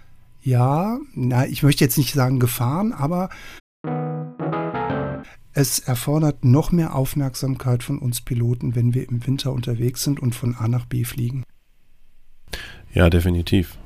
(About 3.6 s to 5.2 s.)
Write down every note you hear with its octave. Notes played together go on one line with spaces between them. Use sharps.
D#3 B3
D#3 E3 C#4 F#4
E3 G#4 D#5 B5 D#6
C2 B3 A4 F5 G#5 A#5
C#2 F#2 A3 C4 D5 G6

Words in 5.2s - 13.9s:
es erfordert noch mehr Aufmerksamkeit von uns Piloten, wenn wir im Winter unterwegs sind und von A nach B fliegen. Ja, definitiv.